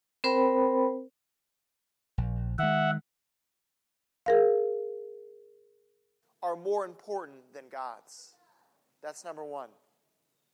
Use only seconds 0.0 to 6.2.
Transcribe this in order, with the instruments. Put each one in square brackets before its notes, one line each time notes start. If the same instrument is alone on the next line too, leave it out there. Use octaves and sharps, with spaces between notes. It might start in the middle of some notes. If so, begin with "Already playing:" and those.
[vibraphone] C4 A#4 C5 G5 B5
[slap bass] A#1
[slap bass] D#3 G#3 [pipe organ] E5 F#5
[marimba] G#4 A#4 F5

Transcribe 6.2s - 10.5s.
are more important than God's. That's number one.